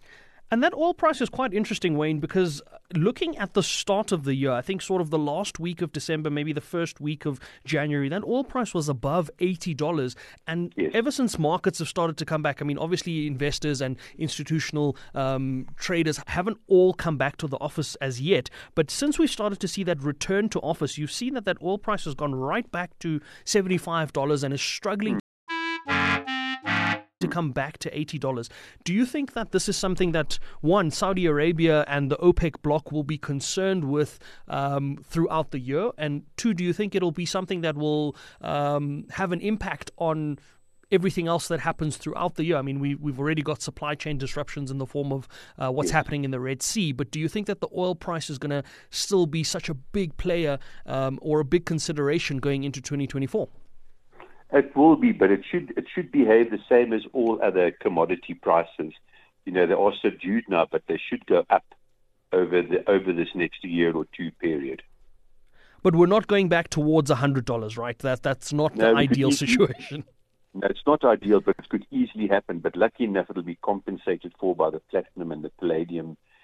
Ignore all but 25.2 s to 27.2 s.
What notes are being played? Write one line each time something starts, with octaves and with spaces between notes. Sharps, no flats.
E4
F#2 D3 F#3 A#3 C#4
C4
G#2 F3 A3 C#4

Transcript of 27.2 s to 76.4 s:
to come back to $80. Do you think that this is something that, one, Saudi Arabia and the OPEC OPEC bloc will be concerned with um, throughout the year? And two, do you think it'll be something that will um, have an impact on everything else that happens throughout the year. I mean, we, we've already got supply chain disruptions in the form of uh, what's yes. happening in the Red Sea, but do you think that the oil price is going to still be such a big player um, or a big consideration going into 2024? It will be, but it should it should behave the same as all other commodity prices. You know, they are subdued now, but they should go up over the over this next year or two period. But we're not going back towards hundred dollars, right? That that's not no, the ideal situation. No, it's not ideal, but it could easily happen. But lucky enough, it'll be compensated for by the platinum and the palladium